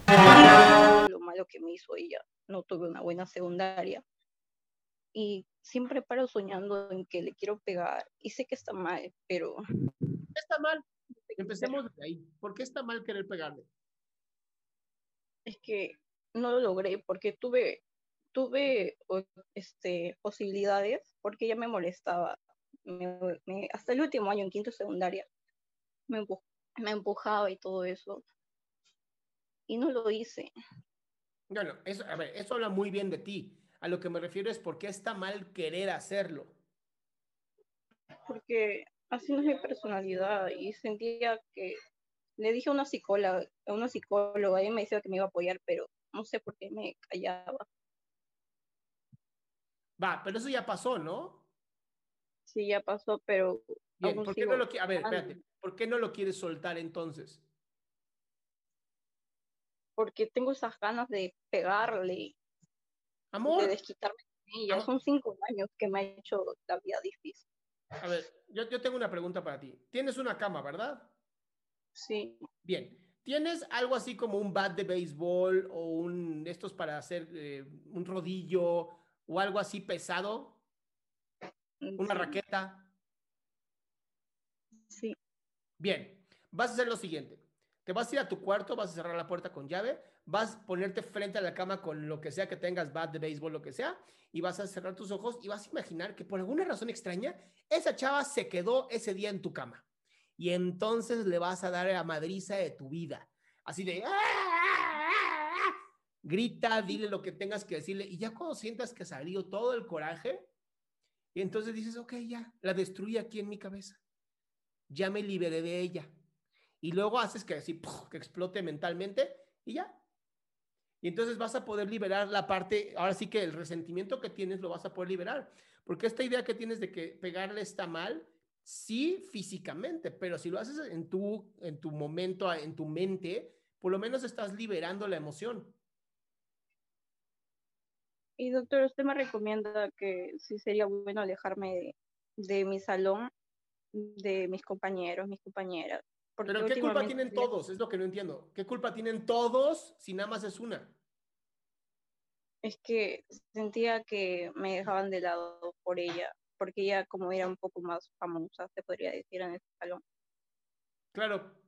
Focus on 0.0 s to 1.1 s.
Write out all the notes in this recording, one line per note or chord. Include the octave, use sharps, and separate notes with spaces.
G3
F#3
B2
D4
G#3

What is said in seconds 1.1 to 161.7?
lo malo que me hizo ella. No tuve una buena secundaria. Y siempre paro soñando en que le quiero pegar. Y sé que está mal, pero Está mal. Empecemos desde ahí. ¿Por qué está mal querer pegarle? es que no lo logré porque tuve, tuve este, posibilidades porque ella me molestaba. Me- me- hasta el último año, en quinto secundaria, me, empu- me empujaba y todo eso. Y no lo hice. Bueno, eso, a ver, eso habla muy bien de ti. A lo que me refiero es por qué está mal querer hacerlo. porque así no es mi personalidad y sentía que le dije a una psicóloga, a una psicóloga y me decía que me iba a apoyar, pero no sé por qué me callaba. Va, pero eso ya pasó, ¿no? Sí, ya pasó, pero Bien, ¿por qué no lo A ver, espérate. ¿Por qué no lo quieres soltar entonces? Porque tengo esas ganas de pegarle, Amor, de desquitarme de ella. Amor. Son cinco años que me ha hecho la vida difícil. a ver, yo, yo tengo una pregunta para ti. Tienes una cama, ¿verdad? Sí, Bien. ¿Tienes algo así como un bat de béisbol o un estos para hacer eh, un rodillo o algo así pesado? ¿Una sí, raqueta? sí, Bien, vas a hacer lo siguiente. Te vas a ir a tu cuarto, vas a cerrar la puerta con llave, vas a ponerte frente a la cama con lo que sea que tengas, bat de béisbol, lo que sea, y vas a cerrar tus ojos y vas a imaginar que por alguna razón extraña, esa chava se quedó ese día en tu cama. Y entonces le vas a dar la madriza de tu vida. así de, ¡Ah, ah, ah! grita, dile lo que tengas que decirle, y ya cuando sientas que salió todo el coraje, y entonces dices, ok, ya, la destruí aquí en mi cabeza, ya me liberé de ella, y luego haces que así, que explote mentalmente, y ya. Y entonces vas a poder liberar la parte, ahora sí que el resentimiento que tienes lo vas a poder liberar, porque esta idea que tienes de que pegarle está mal, sí físicamente, pero si lo haces en tu, en tu momento, en tu mente, por lo menos estás liberando la emoción. Y doctor, usted me recomienda que sí sería bueno alejarme de, mi salón, de mis compañeros, mis compañeras. Pero ¿qué culpa tienen todos? Es lo que no entiendo. ¿Qué culpa tienen todos si nada más es una? Es que sentía que me dejaban de lado por ella porque ella como era un poco más famosa, se podría decir, en ese salón. Claro,